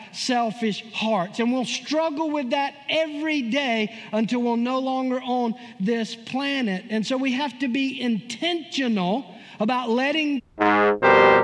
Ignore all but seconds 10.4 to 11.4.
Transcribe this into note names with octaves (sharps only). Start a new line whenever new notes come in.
G#2
F2 B2 G3 G4 A#4 C5